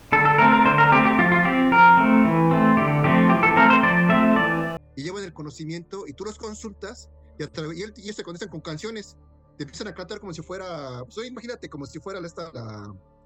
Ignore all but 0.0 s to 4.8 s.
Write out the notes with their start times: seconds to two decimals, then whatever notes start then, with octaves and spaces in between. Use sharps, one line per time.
0.12 D3 A4
0.25 A4
0.38 A3 C4 A#4
0.52 A#4
0.65 D3 C5
0.78 A#4
0.92 C4 G4
0.95 A3
1.05 G4
1.19 F3 F4
1.32 F4
1.45 C4 G4
1.72 F3 A#4
1.97 A3 C4
2.25 E3
2.51 A3 C4
2.77 D3 G4
3.04 F3 A3 C4 G4
3.30 E3 G4
3.43 A4
3.56 A3 C4 A#4
3.70 C5
3.83 F3 D5
4.09 A3 C4 E5
4.36 E3 D5